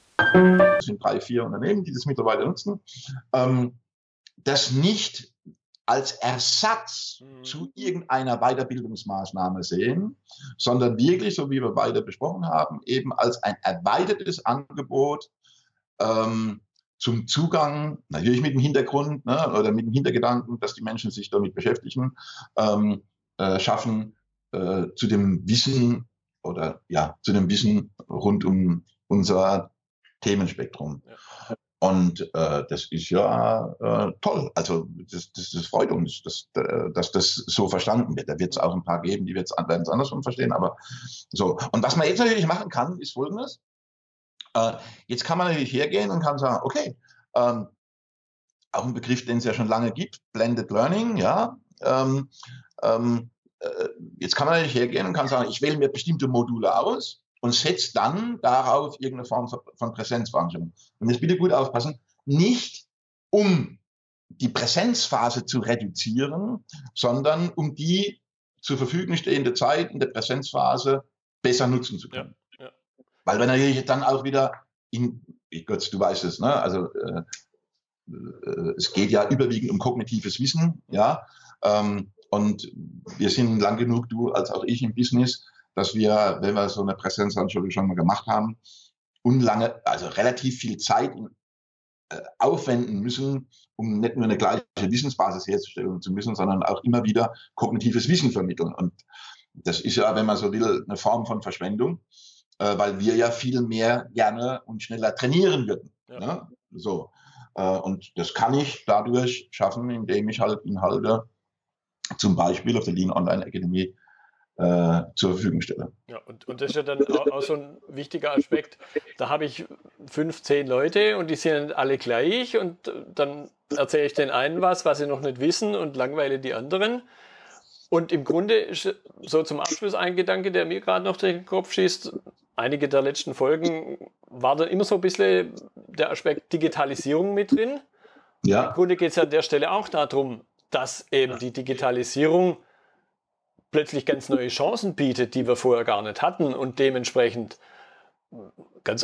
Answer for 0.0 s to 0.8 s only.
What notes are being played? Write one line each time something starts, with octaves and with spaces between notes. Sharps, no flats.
G6
F#3
D5